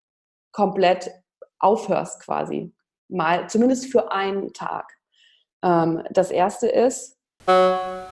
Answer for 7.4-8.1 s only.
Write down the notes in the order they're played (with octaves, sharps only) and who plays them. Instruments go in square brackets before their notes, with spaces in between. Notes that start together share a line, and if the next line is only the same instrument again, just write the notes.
[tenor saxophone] F#3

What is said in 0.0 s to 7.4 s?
komplett aufhörst quasi. Mal, zumindest für einen Tag. Ähm, das erste ist,